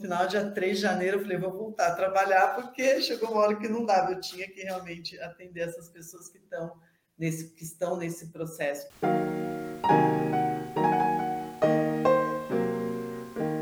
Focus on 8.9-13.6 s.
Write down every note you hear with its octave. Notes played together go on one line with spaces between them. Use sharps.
D#3 F#3 A#3 F5
A#5
C3 D#3 F#3 A#3 G#5
F#5
D#3 F#3 A#3 A#5
G#5
F#5
G#5
F#5
D#3 A#3 D#5
C5
C3 F#3 A#3
D#3 A#3